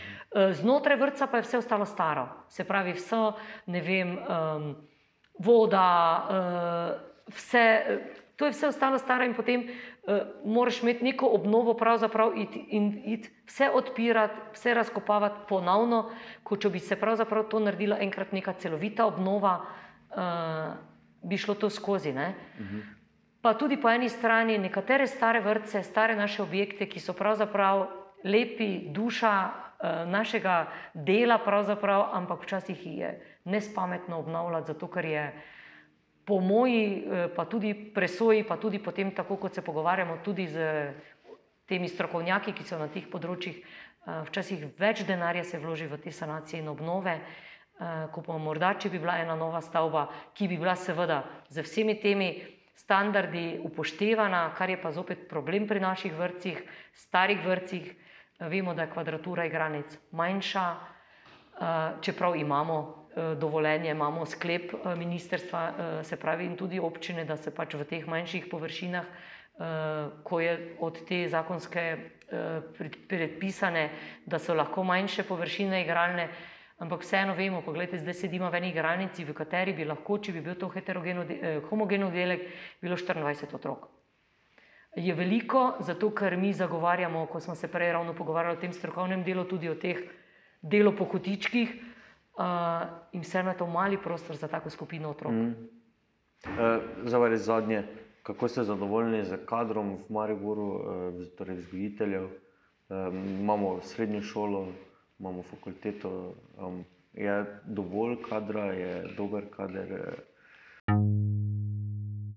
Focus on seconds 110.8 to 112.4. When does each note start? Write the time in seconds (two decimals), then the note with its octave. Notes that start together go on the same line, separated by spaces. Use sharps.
110.88 G#2